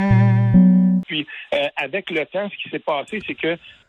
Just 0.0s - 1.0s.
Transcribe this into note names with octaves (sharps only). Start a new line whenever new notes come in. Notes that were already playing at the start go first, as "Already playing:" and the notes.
Already playing: G3
A#2
F#3 B3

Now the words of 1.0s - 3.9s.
Puis avec le temps, ce qui s'est passé, c'est que